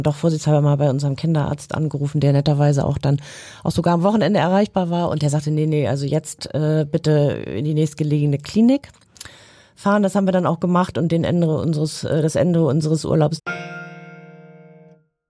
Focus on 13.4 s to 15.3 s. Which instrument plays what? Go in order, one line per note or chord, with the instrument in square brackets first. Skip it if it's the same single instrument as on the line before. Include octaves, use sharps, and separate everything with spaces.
[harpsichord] D#3 F3 [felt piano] F6